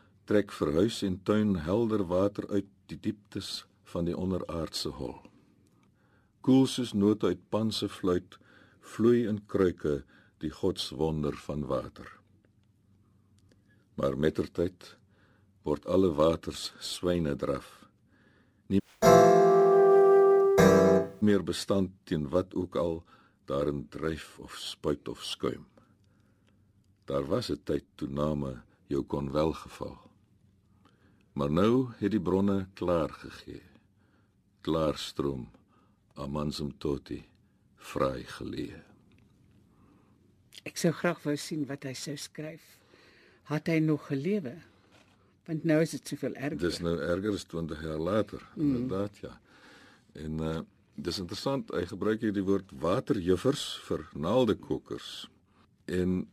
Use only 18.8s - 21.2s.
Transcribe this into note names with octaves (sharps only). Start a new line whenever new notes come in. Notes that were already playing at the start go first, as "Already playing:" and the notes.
E3 F3 A3 G4
F#2 E3 G3